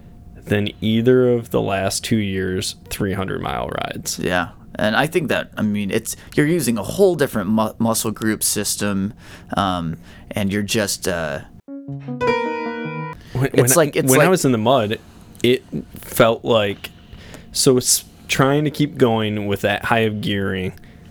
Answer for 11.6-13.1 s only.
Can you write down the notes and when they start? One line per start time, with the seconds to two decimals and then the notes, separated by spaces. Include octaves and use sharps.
11.68 C#4
11.88 C#3
12.08 B3
12.21 B4
12.27 A#3 A#4
12.46 D#4
12.66 A#3
12.85 D#3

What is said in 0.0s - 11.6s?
than either of the last two years 300 mile rides. Yeah. And I think that I mean it's you're using a whole different mu- muscle group system, um, and you're just uh,